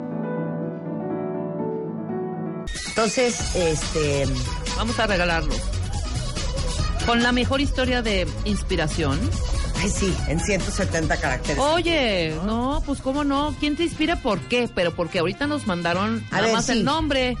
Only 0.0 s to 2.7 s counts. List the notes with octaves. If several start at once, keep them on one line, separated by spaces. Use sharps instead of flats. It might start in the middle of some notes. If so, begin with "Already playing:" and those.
Already playing: A2 E3 B3 D4
A1 A3
B4
A2 E3 D4
B3
B1 E4
A2 E3 D4
F#4
B1 E4
A2 E3 D4
B1 A4
A2 E3
E4
B1 F#4
A2 E3 F#4
E4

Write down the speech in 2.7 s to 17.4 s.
Entonces, este... Vamos a regalarlo. Con la mejor historia de inspiración. Ay, sí, en 170 caracteres. Oye, no, pues cómo no. ¿Quién te inspira? ¿Por qué? Pero porque ahorita nos mandaron a nada más el nombre.